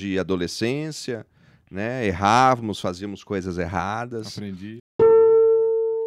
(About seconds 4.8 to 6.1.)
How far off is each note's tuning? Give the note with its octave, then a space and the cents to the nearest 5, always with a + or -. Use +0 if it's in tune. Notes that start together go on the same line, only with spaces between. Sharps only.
A4 +35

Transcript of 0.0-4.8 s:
de adolescência, né? errávamos, fazíamos coisas erradas, Aprendi.